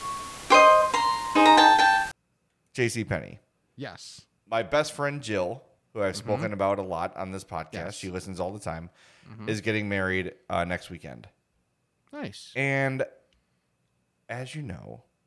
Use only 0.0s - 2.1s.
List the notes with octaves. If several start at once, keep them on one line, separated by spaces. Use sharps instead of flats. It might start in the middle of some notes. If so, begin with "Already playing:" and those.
Already playing: C#6
G4 C5 D#5
A#5 C6
D#4 G#4 C5
A#5
G5 A5
G5 A5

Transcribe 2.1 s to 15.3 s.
J.C. Penney. Yes. my best friend Jill, who I've mm-hmm. spoken about a lot on this podcast, Yes. she listens all the time, mm-hmm. is getting married uh, next weekend. Nice. And as you know,